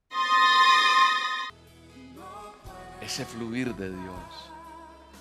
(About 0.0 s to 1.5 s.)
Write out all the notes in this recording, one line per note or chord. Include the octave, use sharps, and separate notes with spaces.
C6 D#6 A6 A#6